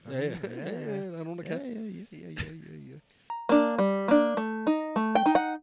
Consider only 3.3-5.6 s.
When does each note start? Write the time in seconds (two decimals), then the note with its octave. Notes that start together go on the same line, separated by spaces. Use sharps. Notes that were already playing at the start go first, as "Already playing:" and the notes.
Already playing: A#5
3.49 A#3 D4
3.78 G3
4.08 A#3 D4
4.37 A3
4.67 D#4
4.96 A3
5.15 G5
5.26 D#4
5.35 F#5